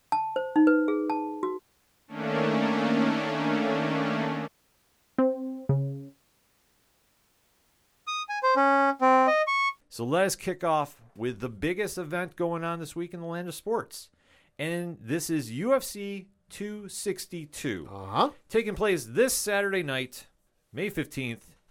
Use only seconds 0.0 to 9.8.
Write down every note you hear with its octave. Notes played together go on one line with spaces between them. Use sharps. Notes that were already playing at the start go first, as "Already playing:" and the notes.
A5
C5
D#4
B4
G#4
A5
F#4
D#3 A3 A#3 C#4 D4
C4
C#3
D#6
G#5
C5
C#4
C4
D#5
C#6